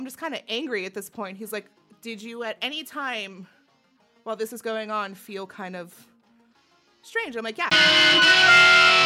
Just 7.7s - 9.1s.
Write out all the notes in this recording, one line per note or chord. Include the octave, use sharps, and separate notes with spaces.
D#4 F4 F#6
E4 F#4
F5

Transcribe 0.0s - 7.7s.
I'm just kind of angry at this point." He's like, "Did you at any time while this is going on feel kind of strange?" I'm like, "Yeah.